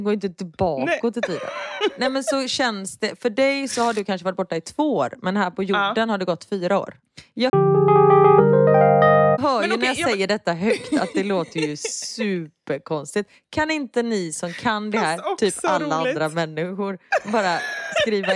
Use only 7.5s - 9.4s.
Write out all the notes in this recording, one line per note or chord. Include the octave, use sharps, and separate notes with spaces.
D3 F3 G4
G#4
G#4
G4
G4
G#4
D3 G3 A#4
C5
D#5
G5
F5
D#5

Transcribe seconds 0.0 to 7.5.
går inte tillbaka till tiden. Nej men så känns det. För dig så har du kanske varit borta i två år. Men här på jorden har det gått fyra år. Jag